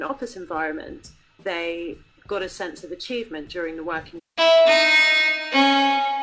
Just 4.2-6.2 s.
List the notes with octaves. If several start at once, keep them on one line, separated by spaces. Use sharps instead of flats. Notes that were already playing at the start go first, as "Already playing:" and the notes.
E4
D#4
C#4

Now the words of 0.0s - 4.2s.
office environment. They got a sense of achievement during the working